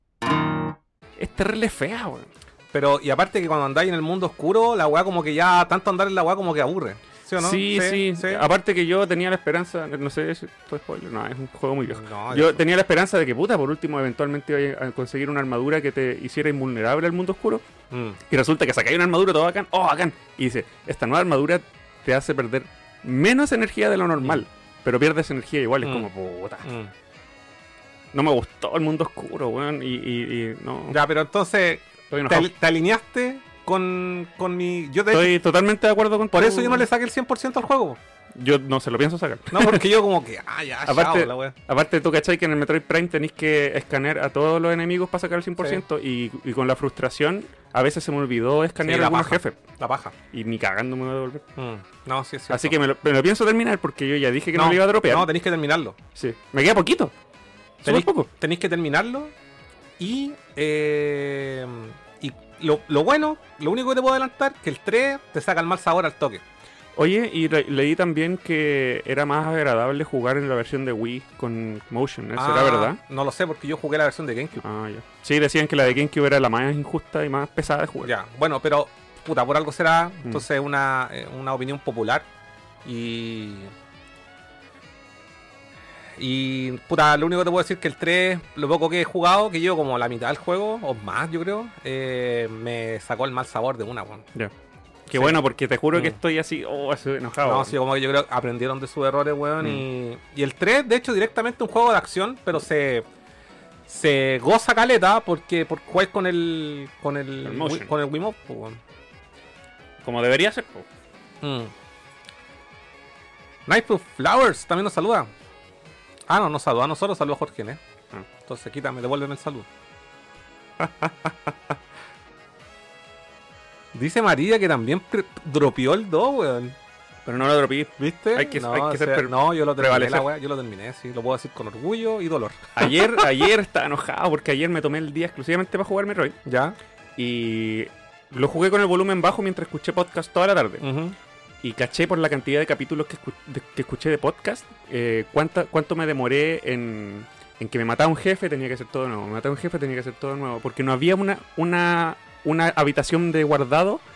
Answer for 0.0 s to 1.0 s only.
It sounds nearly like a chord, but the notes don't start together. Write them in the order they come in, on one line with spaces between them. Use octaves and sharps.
A#2 F#2 D#3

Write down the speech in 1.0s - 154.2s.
es terrible fea, weón. Pero, y aparte que cuando andáis en el mundo oscuro, la weá como que ya, tanto andar en la weá como que aburre. ¿Sí o no? Sí, sí, Aparte que yo tenía la esperanza, no sé si esto es spoiler, no, es un juego muy viejo. No, yo ya- tenía la esperanza de que, puta, por último, eventualmente iba a conseguir una armadura que te hiciera invulnerable al mundo oscuro. Mm. Y resulta que sacáis una armadura todo bacán, oh, bacán. Y dice, esta nueva armadura te hace perder menos energía de lo normal, pero pierdes energía igual. Es Mm. como, puta. Mm. No me gustó el mundo oscuro, weón. Y, y- y no. Ya, pero entonces, te alineaste con, con mi... Yo de Estoy totalmente de acuerdo con por tu- eso yo no le saqué el 100% al juego. Yo no se lo pienso sacar. No, porque yo como que, ah, ya, Aparte, chao, la weá. aparte, tú cachai que en el Metroid Prime tenéis que escanear a todos los enemigos para sacar el 100% y, y con la frustración a veces se me olvidó escanear Sí, a algunos jefes La paja. y ni cagando me voy a devolver. Mm. No, sí cierto. Así que me lo, me lo pienso terminar porque yo ya dije que no, lo iba a dropear. No, tenéis que terminarlo. sí. Me queda poquito. Tenéis, poco. tenéis que terminarlo. Y, eh, y lo, lo bueno, lo único que te puedo adelantar, que el 3 te saca el mal sabor al toque. Oye, y le- leí también que era más agradable jugar en la versión de Wii con Motion. ¿Eso era Ah, verdad? No lo sé, porque yo jugué la versión de GameCube. Ah, ya. Sí, decían que la de GameCube era la más injusta y más pesada de jugar. Ya, bueno, pero puta, por algo será. Mm. Entonces, una, eh, una opinión popular. Y. Y puta, lo único que te puedo decir es que el 3, lo poco que he jugado, que llevo como la mitad del juego, o más, yo creo, eh, me sacó el mal sabor de una, weón. Ya. Qué Sí. bueno, porque te juro que Mm. estoy así, oh, estoy enojado. No, weón. sí, como que yo creo que aprendieron de sus errores, weón. Mm. Y, y el 3, de hecho, directamente un juego de acción, pero se. Se goza caleta porque por jugar con el. con el. Con el Wiimote, weón. Como debería ser. po. Mm. Flowers también nos saluda. Ah, no, nos saluda a nosotros, saluda a Jorge, ¿eh? Ah. Entonces quítame, devuélveme el saludo. Dice María que también dropeó el 2, weón. Pero no lo dropí. ¿Viste? Hay que- no, hay que ser sea, no, yo lo terminé, la wea, yo lo terminé, sí, lo puedo decir con orgullo y dolor. Ayer, ayer estaba enojado porque ayer me tomé el día exclusivamente para jugar Metroid. ¿Ya? Y lo jugué con el volumen bajo mientras escuché podcast toda la tarde. Ujú. Y caché por la cantidad de capítulos que, escu- de- que escuché de podcast eh, cuánta- cuánto me demoré en, en que me mataba un jefe, tenía que hacer todo nuevo. Me mataba un jefe, tenía que hacer todo nuevo. Porque no había una, una, una habitación de guardado